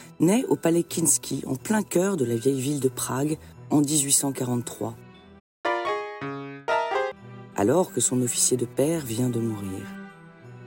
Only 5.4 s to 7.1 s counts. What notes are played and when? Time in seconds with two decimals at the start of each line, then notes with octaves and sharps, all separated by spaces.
5.65 F4 A#4 D5 B5
5.85 G#4 D#5 C#6
6.21 C#3
6.68 A#4 D#5 E5 A5 A#5
6.91 G4 G#4 C5